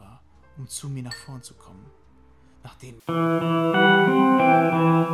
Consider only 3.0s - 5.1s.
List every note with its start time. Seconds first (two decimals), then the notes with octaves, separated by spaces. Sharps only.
3.09 E3
3.41 E3
3.74 G3 F#5
4.07 C4
4.39 E3 G5
4.72 E3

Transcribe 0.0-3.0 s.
war, um zu mir nach vorn zu kommen. Nachdem